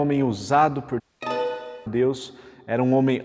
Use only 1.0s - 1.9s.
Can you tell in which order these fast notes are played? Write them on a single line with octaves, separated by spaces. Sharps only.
D#5 A5 B4